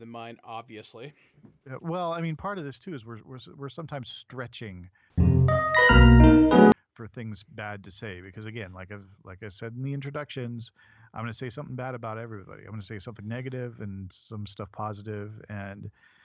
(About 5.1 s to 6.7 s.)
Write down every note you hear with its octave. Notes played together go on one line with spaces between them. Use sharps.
F2 C3
D#5
B4 B5 A#6
B1 B2 A#3 A#5 F6
D#4 A#4
F#3 A3 B3 D4 G#4 B4